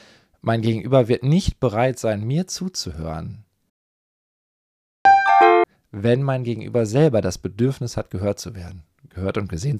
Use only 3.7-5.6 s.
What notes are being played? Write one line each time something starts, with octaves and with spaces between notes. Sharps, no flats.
G5
F5 A5 D6
F4 A4 F5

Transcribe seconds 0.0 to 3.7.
Mein Gegenüber wird nicht bereit sein, mir zuzuhören,